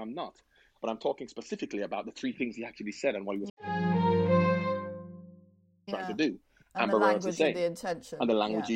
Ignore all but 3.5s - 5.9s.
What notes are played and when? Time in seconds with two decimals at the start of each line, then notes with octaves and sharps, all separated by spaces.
3.63 G2 F3 G#4
3.97 A#4
4.30 C5